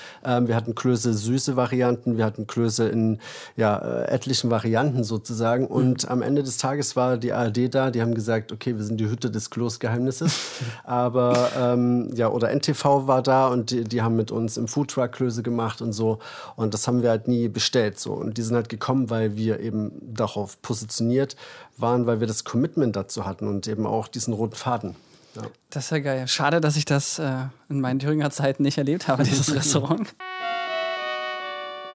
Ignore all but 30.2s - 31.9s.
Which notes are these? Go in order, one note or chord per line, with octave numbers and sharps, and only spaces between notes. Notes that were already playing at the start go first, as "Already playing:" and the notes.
Already playing: F#4
F5
E5
D#5
D5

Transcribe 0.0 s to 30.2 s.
Ähm, wir hatten Klöße süße Varianten, wir hatten Klöße in ja, äh, etlichen Varianten sozusagen. Und mhm. am Ende des Tages war die ARD da, die haben gesagt, okay, wir sind die Hütte des Kloßgeheimnisses. Aber ähm, ja, oder NTV war da und die, die haben mit uns im Foodtruck Klöße gemacht und so. Und das haben wir halt nie bestellt. So. Und die sind halt gekommen, weil wir wir eben darauf positioniert waren, weil wir das Commitment dazu hatten und eben auch diesen roten Faden. Ja. Das ist ja geil. Schade, dass ich das äh, in meinen Thüringer Zeiten nicht erlebt habe, dieses Restaurant.